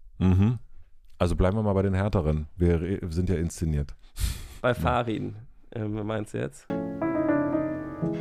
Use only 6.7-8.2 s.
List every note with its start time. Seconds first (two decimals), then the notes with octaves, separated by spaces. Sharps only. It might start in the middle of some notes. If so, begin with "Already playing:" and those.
Already playing: A2 F3 A3 C#4
7.02 E4
7.15 D#4
7.28 D4
7.52 D#4
8.02 E3 G#3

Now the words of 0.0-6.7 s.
Mhm. Also bleiben wir mal bei den härteren. Wir sind ja inszeniert. Bei Farin, ähm, meinst du jetzt?